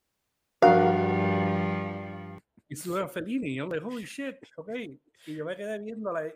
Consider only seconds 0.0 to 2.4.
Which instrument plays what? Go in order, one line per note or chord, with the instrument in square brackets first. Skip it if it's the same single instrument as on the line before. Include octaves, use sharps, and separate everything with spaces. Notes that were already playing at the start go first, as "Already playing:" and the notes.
[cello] G2 F3 [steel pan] D4 F#4 A#4 [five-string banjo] F5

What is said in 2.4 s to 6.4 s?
He's doing a Fellini. Yo me holy shit, ok. Y yo me quedé viéndola.